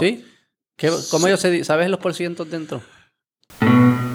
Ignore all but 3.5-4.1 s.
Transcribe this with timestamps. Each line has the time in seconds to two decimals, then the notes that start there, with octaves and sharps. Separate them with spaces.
3.62 A2
3.67 B2